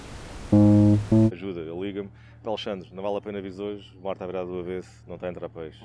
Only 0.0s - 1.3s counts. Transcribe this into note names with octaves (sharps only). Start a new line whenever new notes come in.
G#2
A2